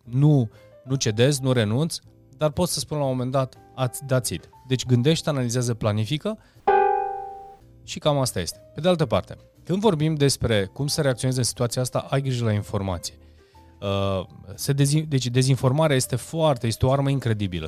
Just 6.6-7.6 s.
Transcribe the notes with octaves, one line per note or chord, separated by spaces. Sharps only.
G4 G#4 B4 G#5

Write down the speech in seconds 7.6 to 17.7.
și cam asta este. Pe de altă parte, când vorbim despre cum să reacționezi în situația asta, ai grijă la informație. Uh, se dezi- deci dezinformarea este foarte, este o armă incredibilă.